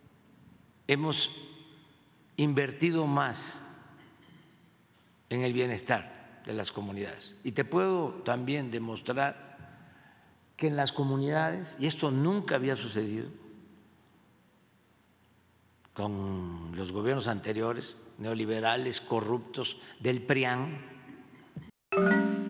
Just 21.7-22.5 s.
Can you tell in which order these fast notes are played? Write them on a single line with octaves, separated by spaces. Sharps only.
G4 F#3 A3 G#3 C#4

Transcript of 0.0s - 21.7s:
hemos invertido más en el bienestar de las comunidades. Y te puedo también demostrar que en las comunidades, y esto nunca había sucedido con los gobiernos anteriores, neoliberales, corruptos, del PRIAN,